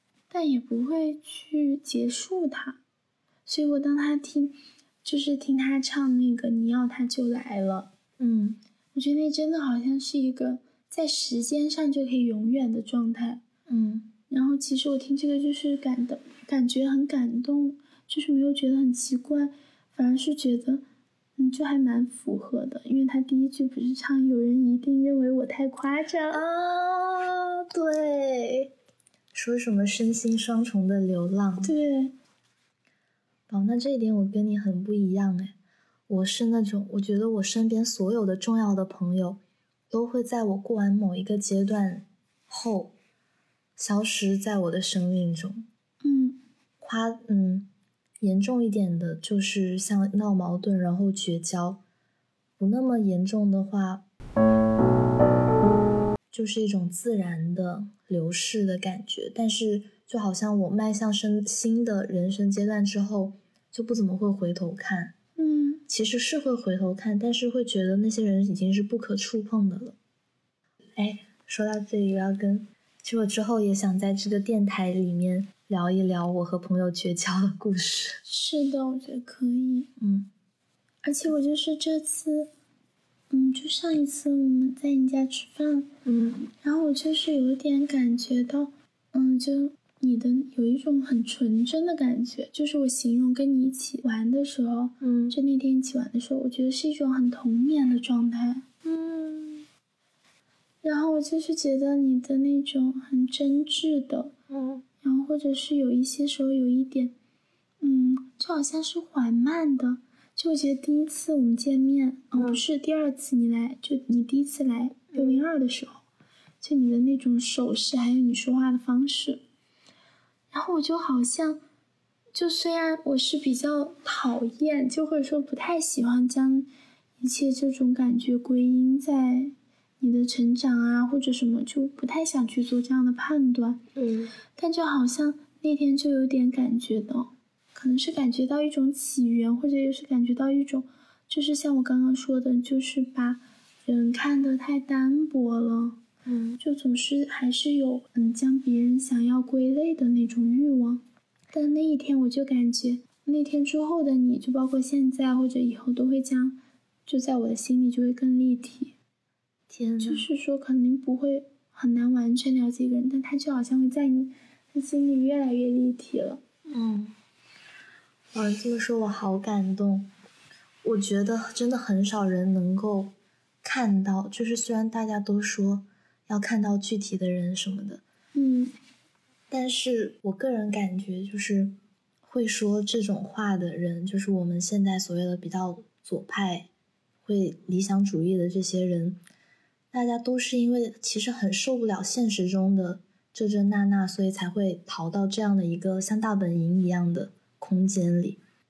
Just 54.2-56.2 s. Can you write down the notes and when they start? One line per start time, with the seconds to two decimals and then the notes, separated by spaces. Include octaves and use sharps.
54.36 A2 C#5
54.78 B1
55.19 B1 D5
55.48 A4
55.63 G#3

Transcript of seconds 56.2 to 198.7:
就是一种自然的流逝的感觉。但是就好像我迈向生新的人生阶段之后，就不怎么会回头看。嗯，其实是会回头看，但是会觉得那些人已经是不可触碰的了。哎，说到这里，我要跟，其实我之后也想在这个电台里面聊一聊我和朋友绝交的故事。是的，我觉得可以。嗯，而且我就是这次，嗯，就上一次我们在你家吃饭，嗯，然后我就是有点感觉到，嗯，就。你的有一种很纯真的感觉，就是我形容跟你一起玩的时候，嗯，就那天一起玩的时候，我觉得是一种很童年的状态，嗯，然后我就是觉得你的那种很真挚的，嗯，然后或者是有一些时候有一点，嗯，就好像是缓慢的，就我觉得第一次我们见面，嗯，不是第二次你来，就你第一次来六零二的时候，就你的那种手势，还有你说话的方式。然后我就好像，就虽然我是比较讨厌，就或者说不太喜欢将一切这种感觉归因在你的成长啊或者什么，就不太想去做这样的判断。嗯，但就好像那天就有点感觉到，可能是感觉到一种起源，或者又是感觉到一种，就是像我刚刚说的，就是把人看得太单薄了。嗯，就总是还是有嗯将别人想要归类的那种欲望，但那一天我就感觉那天之后的你就包括现在或者以后都会将就在我的心里就会更立体。天，就是说肯定不会很难完全了解一个人，但他就好像会在你的心里越来越立体了。嗯，哇，这么说我好感动。我觉得真的很少人能够看到，就是虽然大家都说。要看到具体的人什么的，嗯，但是我个人感觉就是会说这种话的人，就是我们现在所谓的比较左派、会理想主义的这些人，大家都是因为其实很受不了现实中的这这那那，所以才会逃到这样的一个像大本营一样的空间里。